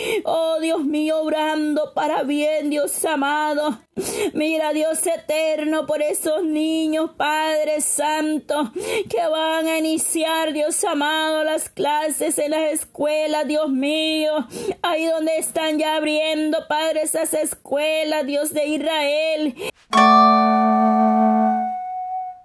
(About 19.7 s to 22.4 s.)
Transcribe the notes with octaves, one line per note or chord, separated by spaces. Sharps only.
A3 D5 F#5 C#6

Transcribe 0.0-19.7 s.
Oh, Dios mío, obrando para bien Dios amado. Mira, Dios eterno, por esos niños, Padre Santo, que van a iniciar, Dios amado, las clases en las escuelas, Dios mío. Ahí donde están ya abriendo, Padre, esas escuelas, Dios de Israel.